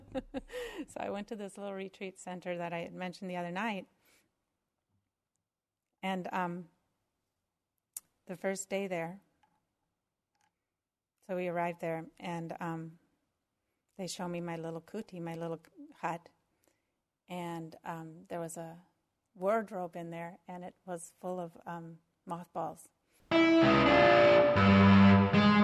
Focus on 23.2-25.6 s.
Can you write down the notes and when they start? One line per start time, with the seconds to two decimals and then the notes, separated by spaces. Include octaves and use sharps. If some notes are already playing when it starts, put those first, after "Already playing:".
23.32 E4
23.62 C#2 C#3
23.86 D4 F4
24.56 G2
25.34 G#3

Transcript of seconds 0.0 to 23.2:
so I went to this little retreat center that I had mentioned the other night, and um, the first day there, so we arrived there, and um, they show me my little kuti, my little hut, and um, there was a wardrobe in there, and it was full of um, mothballs,